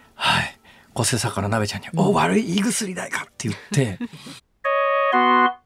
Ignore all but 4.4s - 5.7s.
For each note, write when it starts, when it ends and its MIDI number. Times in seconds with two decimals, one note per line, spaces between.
4.65 5.11 73
4.65 5.11 75
5.13 5.46 59
5.13 5.46 66
5.13 5.46 84